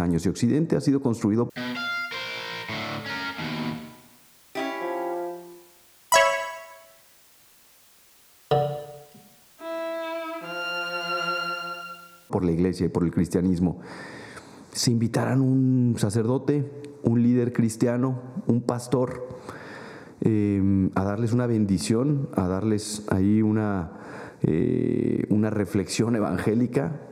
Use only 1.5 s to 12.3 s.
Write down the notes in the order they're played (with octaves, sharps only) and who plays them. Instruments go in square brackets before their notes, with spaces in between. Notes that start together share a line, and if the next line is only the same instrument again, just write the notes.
[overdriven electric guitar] B2
F5
A#4 C5
A2 D3
C#4 A#4
D#2 B2
[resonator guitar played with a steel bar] C#4 E4 G4
[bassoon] F3
[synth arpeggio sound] C#5 E5 B5
[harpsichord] D3
[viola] E4
[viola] F3 [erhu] F6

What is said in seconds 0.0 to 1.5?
años y Occidente ha sido construido